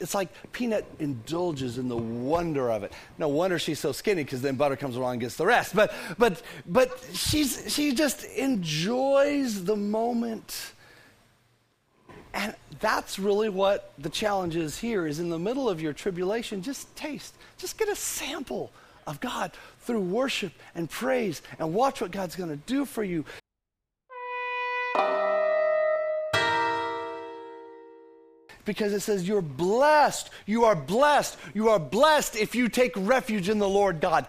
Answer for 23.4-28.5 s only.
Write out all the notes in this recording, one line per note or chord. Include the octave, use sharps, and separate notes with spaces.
B4
G3 G4 D#5 E5
E4 G4 A#4 E5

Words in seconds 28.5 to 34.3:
because it says you're blessed. You are blessed. You are blessed if you take refuge in the Lord God.